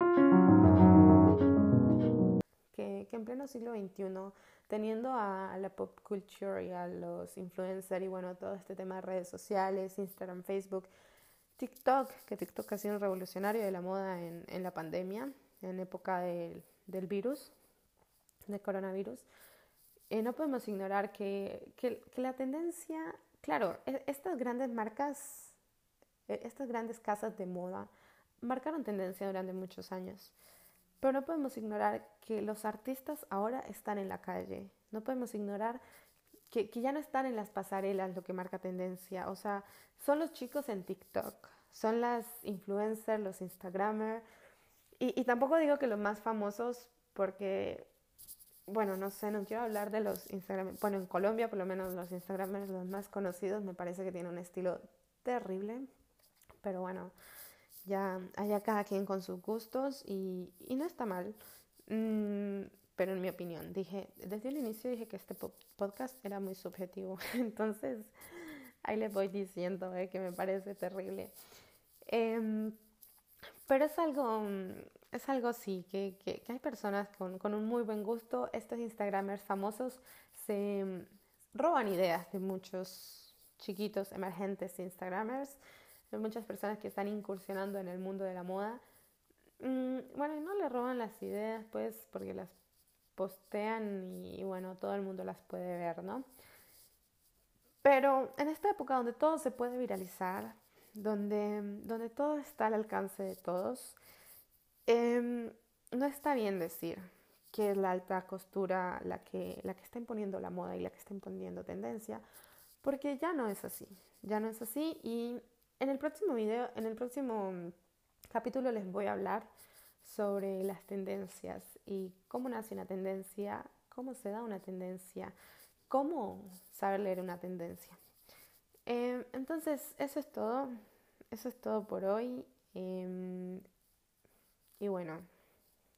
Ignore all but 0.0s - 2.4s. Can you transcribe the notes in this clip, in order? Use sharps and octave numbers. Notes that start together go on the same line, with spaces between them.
F4
C#4
F#3
G#2
F#2
F#3
D#3
F#2
G#4
C#4
G#3
B2
D#4
A#3
F#3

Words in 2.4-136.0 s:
que, que, en pleno siglo XXI, teniendo a, la pop culture y a los influencers y bueno, todo este tema de redes sociales, Instagram, Facebook, TikTok, que TikTok ha sido un revolucionario de la moda en, en la pandemia, en época del, del virus, del coronavirus, eh, no podemos ignorar que, que, que, la tendencia, claro, e, estas grandes marcas, e, estas grandes casas de moda, marcaron tendencia durante muchos años. Pero no podemos ignorar que los artistas ahora están en la calle. No podemos ignorar que, que, ya no están en las pasarelas lo que marca tendencia. O sea, son los chicos en TikTok, son las influencers, los Instagramers. Y, y tampoco digo que los más famosos, porque, bueno, no sé, no quiero hablar de los Instagramers. Bueno, en Colombia, por lo menos, los Instagramers, los más conocidos, me parece que tienen un estilo terrible. Pero bueno, ya haya cada quien con sus gustos y, y no está mal. Mm, pero en mi opinión, dije, desde el inicio dije que este podcast era muy subjetivo. Entonces, ahí les voy diciendo eh, que me parece terrible. Eh, pero es algo, es algo sí, que, que, hay personas con, con, un muy buen gusto. Estos Instagramers famosos se roban ideas de muchos chiquitos emergentes Instagramers hay muchas personas que están incursionando en el mundo de la moda. Mm, bueno, no le roban las ideas, pues, porque las postean y, y, bueno, todo el mundo las puede ver, ¿no? Pero en esta época donde todo se puede viralizar, donde, donde todo está al alcance de todos, eh, no está bien decir que es la alta costura la que, la que está imponiendo la moda y la que está imponiendo tendencia, porque ya no es así, ya no es así y en el próximo video, en el próximo capítulo les voy a hablar sobre las tendencias y cómo nace una tendencia, cómo se da una tendencia, cómo saber leer una tendencia. Eh, entonces, eso es todo. Eso es todo por hoy. Eh, y bueno,